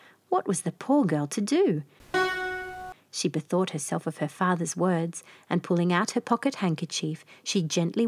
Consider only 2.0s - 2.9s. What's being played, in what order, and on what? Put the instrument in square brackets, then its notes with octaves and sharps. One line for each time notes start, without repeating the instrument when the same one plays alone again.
[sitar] F#4